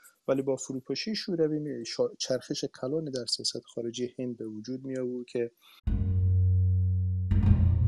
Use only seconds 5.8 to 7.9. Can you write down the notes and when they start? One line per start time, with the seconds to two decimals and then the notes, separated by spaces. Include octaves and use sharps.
5.87 F#2
7.31 F#2
7.43 A#1 F2